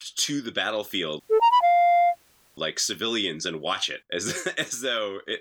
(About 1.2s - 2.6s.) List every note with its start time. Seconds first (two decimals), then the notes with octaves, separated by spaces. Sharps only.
1.30 A4
1.41 A#5
1.51 B5
1.62 F5